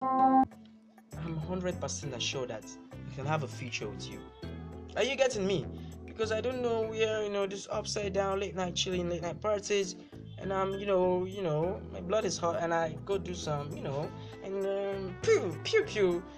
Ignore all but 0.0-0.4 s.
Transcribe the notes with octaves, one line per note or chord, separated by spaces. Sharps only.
C4
C4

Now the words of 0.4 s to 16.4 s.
I'm 100% assured that you can have a future with you. Are you getting me? Because I don't know where, you know, this upside down late night chilling, late night parties, and I'm, you know, you know, my blood is hot, and I go do some, you know, and um, pew pew pew.